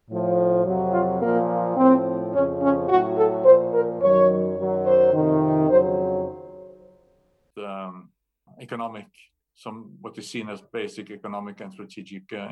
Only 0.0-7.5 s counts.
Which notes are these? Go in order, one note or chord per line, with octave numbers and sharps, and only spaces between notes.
A2 F3
F2 C3 F#3
F4
A#2 F3 A#3
A2 F3 C4
F2 C#3 F3 C#4
C#4
A2 F#3 F#4
A4
A#2 F3 C5
A#4
F#2 D#3 F#3 C#5
F#2 D#3 F#3
C5
F2 C3 D#3
F2 C#3 F#3 C5